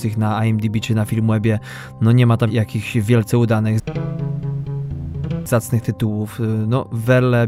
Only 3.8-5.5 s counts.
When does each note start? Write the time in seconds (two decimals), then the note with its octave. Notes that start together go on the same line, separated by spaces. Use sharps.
3.87 D#3
3.95 C#3 E3
4.19 C#3
4.43 C#3
4.66 C#3
4.91 E2
5.14 C#3
5.24 D#3
5.30 E3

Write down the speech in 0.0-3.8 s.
ich na IMDb czy na Filmwebie. No nie ma tam jakichś wielce udanych,